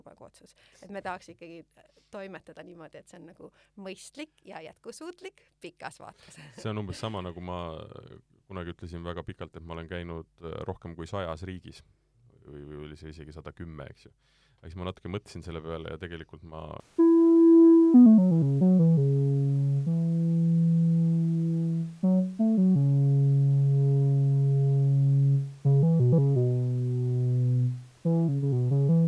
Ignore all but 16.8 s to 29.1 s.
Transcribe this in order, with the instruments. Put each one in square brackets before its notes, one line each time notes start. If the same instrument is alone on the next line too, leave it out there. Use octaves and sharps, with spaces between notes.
[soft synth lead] E4
B3
A3
F#3
E3
C#3
F#3
E3
C#3
E3
F#3
A3
F#3
C#3
C#3
E3
B2
E3
C#3
B2
E3
C#3
C#3
B2
C#3
E3